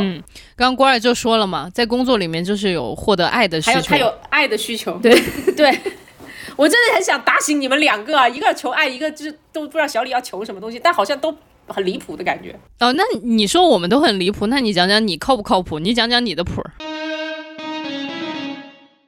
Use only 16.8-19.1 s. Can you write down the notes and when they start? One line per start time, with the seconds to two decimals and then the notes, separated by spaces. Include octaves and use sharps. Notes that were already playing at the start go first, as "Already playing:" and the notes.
Already playing: D#4
17.59 D#4
17.84 C#4
18.09 E4
18.22 D#4
18.35 C#4